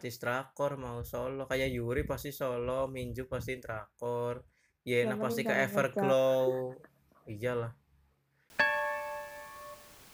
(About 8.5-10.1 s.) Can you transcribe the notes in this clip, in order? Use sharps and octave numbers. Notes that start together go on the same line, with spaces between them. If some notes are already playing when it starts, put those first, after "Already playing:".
D5 A5 C#6 G#6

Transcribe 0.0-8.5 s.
artis drakor mau solo. Kayak Yuri pasti solo Minju pasti drakor Yena Yang pasti ke Everglow. Iyalah